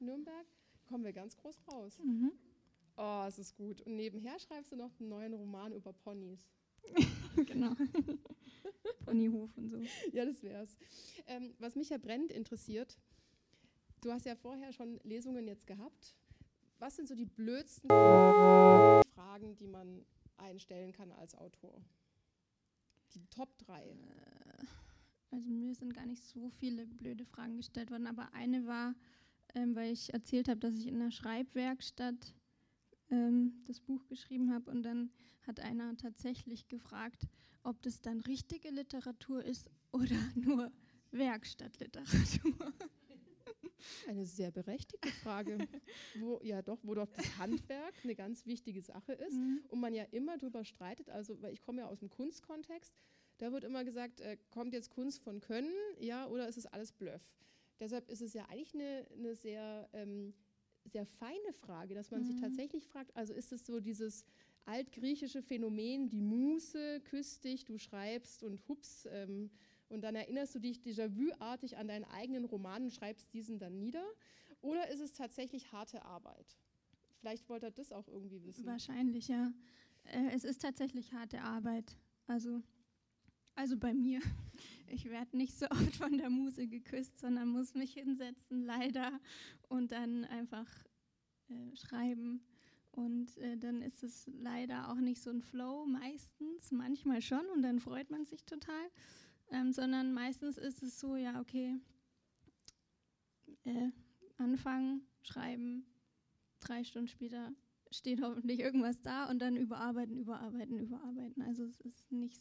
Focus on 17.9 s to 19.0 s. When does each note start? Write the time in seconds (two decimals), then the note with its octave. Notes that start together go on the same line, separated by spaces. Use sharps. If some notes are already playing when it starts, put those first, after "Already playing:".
Already playing: A2 G#4
18.04 F#3
18.34 F#3
18.65 A2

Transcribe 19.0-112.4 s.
Fragen, die man einstellen kann als Autor? Die Top 3. Äh, also mir sind gar nicht so viele blöde Fragen gestellt worden, aber eine war, ähm, weil ich erzählt habe, dass ich in einer Schreibwerkstatt ähm, das Buch geschrieben habe und dann hat einer tatsächlich gefragt, ob das dann richtige Literatur ist oder nur Werkstattliteratur. Eine sehr berechtigte Frage, wo ja doch, wo doch das Handwerk eine ganz wichtige Sache ist mhm. und man ja immer drüber streitet. Also, weil ich komme ja aus dem Kunstkontext, da wird immer gesagt, äh, kommt jetzt Kunst von Können, ja, oder ist es alles Bluff? Deshalb ist es ja eigentlich eine, eine sehr, ähm, sehr feine Frage, dass man mhm. sich tatsächlich fragt, also ist es so dieses altgriechische Phänomen, die Muße küsst dich, du schreibst und hups, ähm, und dann erinnerst du dich Déjà-vu-artig an deinen eigenen Roman und schreibst diesen dann nieder? Oder ist es tatsächlich harte Arbeit? Vielleicht wollt ihr das auch irgendwie wissen. Wahrscheinlich, ja. Äh, es ist tatsächlich harte Arbeit. Also, also bei mir. Ich werde nicht so oft von der Muse geküsst, sondern muss mich hinsetzen, leider, und dann einfach äh, schreiben. Und äh, dann ist es leider auch nicht so ein Flow, meistens, manchmal schon, und dann freut man sich total ähm, sondern meistens ist es so, ja, okay, äh, anfangen, schreiben, drei Stunden später steht hoffentlich irgendwas da und dann überarbeiten, überarbeiten, überarbeiten. Also es ist nicht